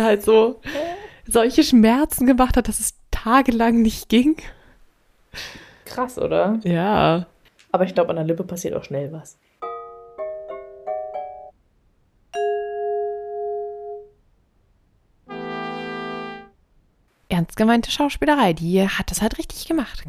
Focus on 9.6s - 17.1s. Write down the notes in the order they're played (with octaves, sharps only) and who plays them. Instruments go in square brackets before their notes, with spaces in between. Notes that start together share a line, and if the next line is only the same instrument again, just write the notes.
[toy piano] F#4 A#4 F5 G#5 D#6
G4 D#5 G5
G4 C5 E5
G#4 D#5 F#5
D5 F#5 G#5
[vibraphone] G#4 F5
[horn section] E3 A3 B3 G4